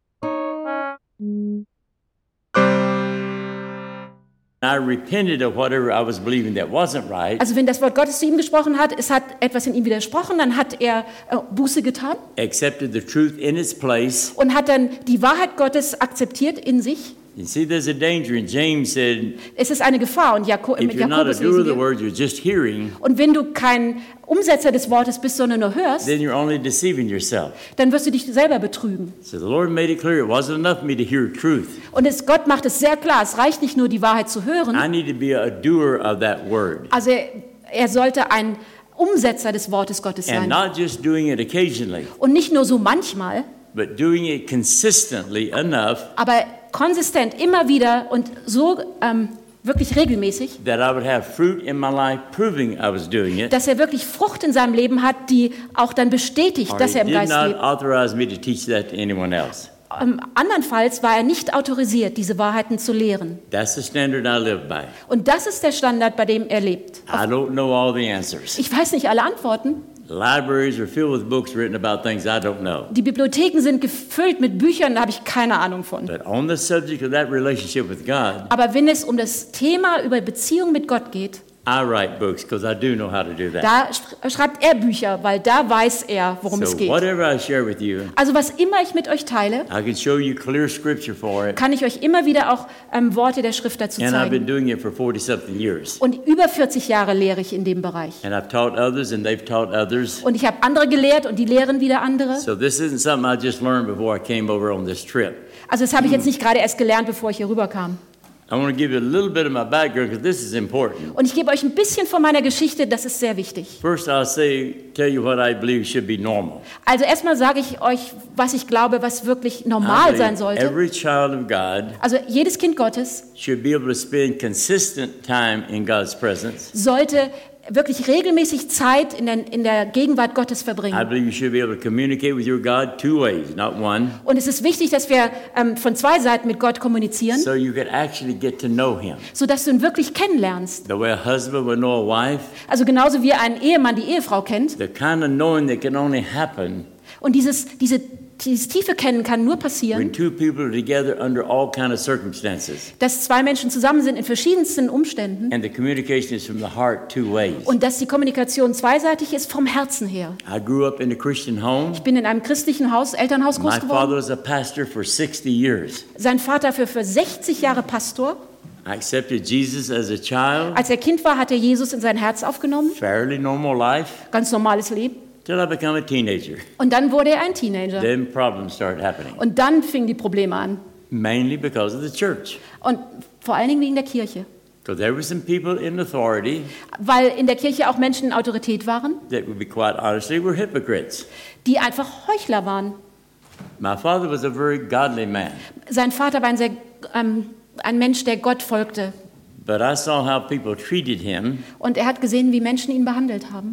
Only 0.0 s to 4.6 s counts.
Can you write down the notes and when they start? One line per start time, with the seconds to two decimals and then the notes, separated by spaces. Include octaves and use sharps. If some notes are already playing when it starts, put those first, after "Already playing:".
0.23 D#4 C#5
0.66 C#4
1.20 G#3
2.54 C3 G3 C5 D6 F#6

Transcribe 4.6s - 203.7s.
I repented of whatever I was believing that wasn't right, also wenn das Wort Gottes zu ihm gesprochen hat, es hat etwas in ihm widersprochen, dann hat er äh, Buße getan accepted the truth in its place. und hat dann die Wahrheit Gottes akzeptiert in sich. You see, there's a danger, and James said, Es ist eine Gefahr und Jako if mit you're not a Jakobus doer of lesen the wir. word, you're just hearing, Und wenn du kein Umsetzer des Wortes bist, sondern nur hörst, then you're only deceiving yourself. dann wirst du dich selber betrügen. So the Lord made it clear it wasn't enough for me to hear truth. Und es, Gott macht es sehr klar, es reicht nicht nur die Wahrheit zu hören, I need to be a doer of that word. also er, er sollte ein Umsetzer des Wortes Gottes And sein. not just doing it occasionally, Und nicht nur so manchmal, but doing it consistently enough aber konsistent immer wieder und so ähm, wirklich regelmäßig, that I would have fruit in my life proving I was doing it. dass er wirklich Frucht in seinem Leben hat, die auch dann bestätigt, Or dass he er im did Geist not lebt. authorize me to teach that to anyone else. Ähm, andernfalls war er nicht autorisiert, diese Wahrheiten zu lehren. That's the standard I live by. Und das ist der Standard, bei dem er lebt. I don't know all the answers. Ich weiß nicht alle Antworten. Libraries are filled with books written about things I don't know. Die Bibliotheken sind gefüllt mit Büchern, da habe ich keine Ahnung von. But on the subject of that relationship with God, Aber wenn es um das Thema über Beziehung mit Gott geht, I write books because I do know how to do that. da sch- schreibt er Bücher, weil da weiß er, worum es So geht. whatever I share with you, Also was immer ich mit euch teile, I can show you clear scripture for it. kann ich euch immer wieder auch ähm, Worte der Schrift dazu And I've been zeigen. doing it for 40 something years. Und über 40 Jahre lehre ich in dem Bereich. And I've taught others and they've taught others. Und ich habe andere gelehrt und die lehren wieder andere. So this isn't something I just learned before I came over on this trip. Also das habe ich jetzt nicht gerade erst gelernt, bevor ich hier rüberkam. I want to give you a little bit of my background because this is important. Und ich gebe euch ein bisschen von meiner Geschichte, das ist sehr wichtig. First, I'll say, tell you what I believe should be normal. Also erstmal sage ich euch, was ich glaube, was wirklich normal sein sollte. Every child of God Also jedes Kind Gottes should be able to spend consistent time in God's presence sollte wirklich regelmäßig Zeit in der, in der Gegenwart Gottes I verbringen. believe you should be able to communicate with your God two ways, not one, Und es ist wichtig, dass wir ähm, von zwei Seiten mit Gott kommunizieren, so you could actually get to know Him. sodass du ihn wirklich kennenlernst. Wife, Also genauso wie ein Ehemann die Ehefrau kennt. the kind of knowing that can only happen Und dieses, diese, dieses tiefe Kennen kann nur when passieren, two people are together under all kind of circumstances. dass zwei Menschen zusammen sind in verschiedensten Umständen And the communication is from the heart two ways. und dass die Kommunikation zweiseitig ist vom Herzen her. I grew up in a Christian home. Ich bin in einem christlichen Haus, Elternhaus My groß father geworden. was a pastor for 60 years. Sein Vater für, für 60 Jahre Pastor. I accepted Jesus as a child, Als er Kind war, hat er Jesus in sein Herz aufgenommen. fairly normal life, Ganz normales Leben. Till I became a teenager. Und dann wurde er ein Teenager. Then problems started happening, Und dann fingen die Probleme an. mainly because of the church. Und vor allen Dingen wegen der Kirche. Because there were some people in authority Weil in der Kirche auch Menschen in Autorität waren, that would be quite honestly were hypocrites. die einfach Heuchler waren. My father was a very godly man, Sein Vater war ein, sehr, ähm, ein Mensch, der Gott folgte. But I saw how people treated him. Und er hat gesehen, wie Menschen ihn behandelt haben.